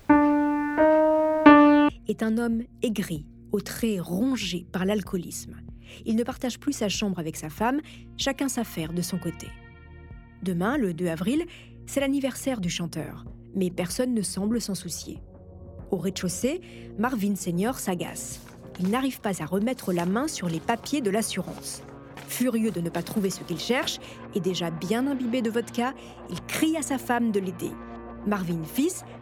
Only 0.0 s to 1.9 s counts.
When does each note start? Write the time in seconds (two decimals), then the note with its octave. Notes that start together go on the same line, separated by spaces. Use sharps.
0.09 D4
0.78 D#4
1.46 D4